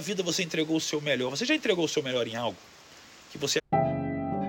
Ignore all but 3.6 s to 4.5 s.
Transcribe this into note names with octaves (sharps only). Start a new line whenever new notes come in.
F#1 E2 C#3 E5 G5
D3 G3 C#4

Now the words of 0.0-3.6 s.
vida você entregou o seu melhor, você já entregou o seu melhor em algo que você